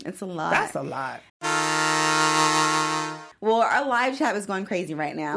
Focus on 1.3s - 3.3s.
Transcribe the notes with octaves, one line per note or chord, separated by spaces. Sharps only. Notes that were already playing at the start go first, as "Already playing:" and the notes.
D#3 F4 A4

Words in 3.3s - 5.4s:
Well, our live chat is going crazy right now.